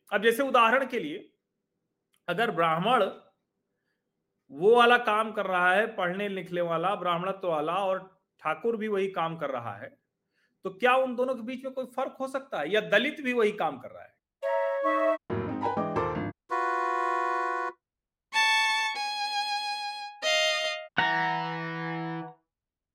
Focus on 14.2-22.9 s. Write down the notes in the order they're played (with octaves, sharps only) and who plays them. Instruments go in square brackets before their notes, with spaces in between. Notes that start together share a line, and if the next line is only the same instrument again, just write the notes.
[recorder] C#5 [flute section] E5 A#5
[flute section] D#4 E5 C#6
[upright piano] F1 A2 F#3 A#3 E4
G#2 C4 D#4
B4 G5 G#5 A#5 B5
E3 G#3 D4 D#5 G5 D6
D#2 A#2 A#3 A4 C5 D6
G#1 D3 F3
[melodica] F4 F#4 B4
[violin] A5 C#6
G#5
D#5 F5
[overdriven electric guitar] E3 [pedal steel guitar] F#5 A#5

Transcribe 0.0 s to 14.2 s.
अब जैसे उदाहरण के लिए, अगर ब्राह्मण वो वाला काम कर रहा है, पढ़ने लिखने वाला, ब्राह्मणत्व वाला और ठाकुर भी वही काम कर रहा है तो क्या उन दोनों के बीच में कोई फ़र्क हो सकता है? या दलित भी वही काम कर रहा है?